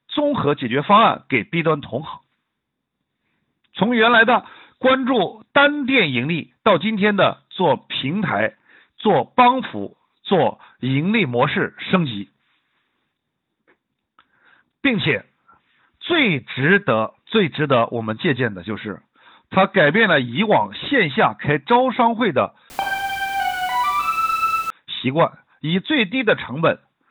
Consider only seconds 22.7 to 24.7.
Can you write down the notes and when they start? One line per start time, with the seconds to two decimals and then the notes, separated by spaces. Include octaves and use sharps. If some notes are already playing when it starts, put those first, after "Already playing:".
22.79 G5
23.10 G5
23.40 F#5
23.54 F#5
23.69 B5
23.84 D6
23.99 E6
24.29 E6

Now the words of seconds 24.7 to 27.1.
习惯，以最低的成本，